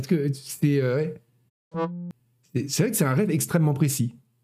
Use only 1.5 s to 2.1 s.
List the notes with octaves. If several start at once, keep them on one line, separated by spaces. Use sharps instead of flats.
E3 F3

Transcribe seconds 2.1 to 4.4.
c'est vrai que c'est un rêve extrêmement précis.